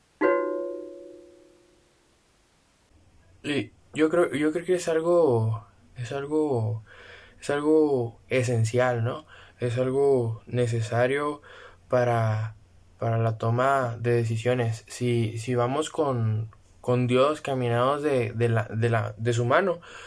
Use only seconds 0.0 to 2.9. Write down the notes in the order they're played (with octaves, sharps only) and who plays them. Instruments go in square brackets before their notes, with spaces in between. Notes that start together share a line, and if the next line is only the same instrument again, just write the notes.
[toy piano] D#4 F4 F#4 B4 C#5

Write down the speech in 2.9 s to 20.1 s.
y yo creo, yo creo que es algo, es algo, es algo esencial, ¿no? Es algo necesario para, para la toma de decisiones. Si, si vamos con, con Dios caminados de, de, la, de, la, de su mano,